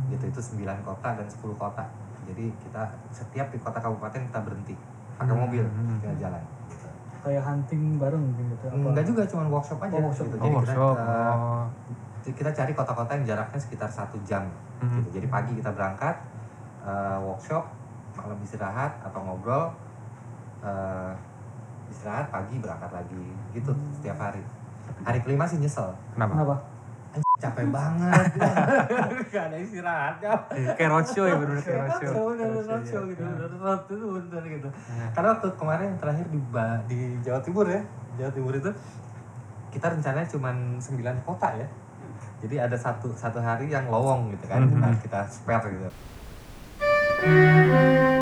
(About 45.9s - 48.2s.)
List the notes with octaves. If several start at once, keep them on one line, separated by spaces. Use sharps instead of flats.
D5
D#3 F#4
C4